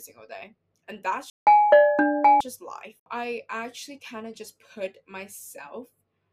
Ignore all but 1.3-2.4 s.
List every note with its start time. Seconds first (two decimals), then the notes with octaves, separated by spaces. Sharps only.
1.47 G#5
1.72 D5
1.99 D4
2.24 G#5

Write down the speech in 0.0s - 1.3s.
single day. And that's